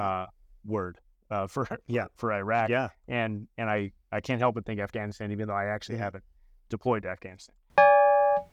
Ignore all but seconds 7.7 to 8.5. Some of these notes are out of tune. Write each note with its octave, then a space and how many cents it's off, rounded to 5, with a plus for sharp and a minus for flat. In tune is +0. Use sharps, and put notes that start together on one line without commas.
D5 -35 G#5 -20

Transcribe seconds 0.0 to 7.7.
uh, word uh, for yeah for Iraq. Yeah, and and I I can't help but think Afghanistan, even though I actually mm. haven't deployed to Afghanistan.